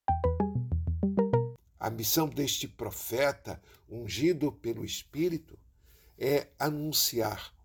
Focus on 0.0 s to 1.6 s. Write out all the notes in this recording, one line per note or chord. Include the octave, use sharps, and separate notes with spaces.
E2 G5
E2 B4
G3 G#4
B2
E2
E2
G3
G3 A#4
B2 A#4